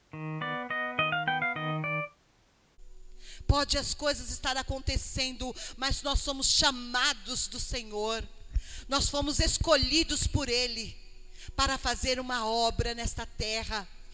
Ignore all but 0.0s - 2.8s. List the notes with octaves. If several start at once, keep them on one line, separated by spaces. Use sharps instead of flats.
D#3
B3 D5
B3 D#5
D#3 D#5
F5
B3 G5
F5
D#3 D#5
D5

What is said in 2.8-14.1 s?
Pode as coisas estar acontecendo, mas nós somos chamados do Senhor. Nós fomos escolhidos por Ele para fazer uma obra nesta terra.